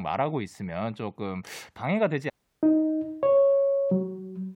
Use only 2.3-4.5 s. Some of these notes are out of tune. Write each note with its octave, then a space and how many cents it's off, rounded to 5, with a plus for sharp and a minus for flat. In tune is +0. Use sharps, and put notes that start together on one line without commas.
D#4 +5
C#5 -5
F#3 +25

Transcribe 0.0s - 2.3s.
말하고 있으면 조금 방해가 되지